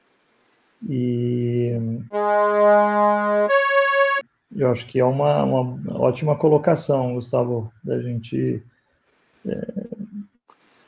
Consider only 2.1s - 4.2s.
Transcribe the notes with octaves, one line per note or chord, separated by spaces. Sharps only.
G#3
C#5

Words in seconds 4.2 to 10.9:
eu acho que é uma, uma ótima colocação, Gustavo, da gente. É...